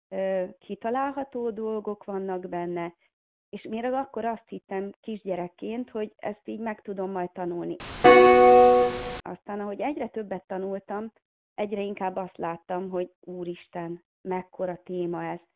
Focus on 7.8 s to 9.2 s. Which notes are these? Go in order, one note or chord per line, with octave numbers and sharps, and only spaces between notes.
B3 F#4